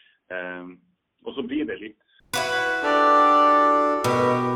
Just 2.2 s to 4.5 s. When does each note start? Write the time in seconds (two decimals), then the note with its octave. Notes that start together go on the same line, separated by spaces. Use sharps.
2.33 E4 F#4 B4
2.83 D4 G4 A4 D5
4.04 B2 G4 A#4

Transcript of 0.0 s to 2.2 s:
Eh, og så blir det litt